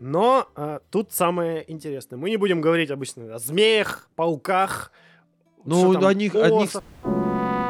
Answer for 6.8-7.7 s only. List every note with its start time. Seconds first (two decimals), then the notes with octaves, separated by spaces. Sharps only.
7.05 C#2 C#3 F#3 A3 B3 F4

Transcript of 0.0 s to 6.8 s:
Но а, тут самое интересное. Мы не будем говорить обычно о змеях, пауках. Ну, там, о них, о них осах.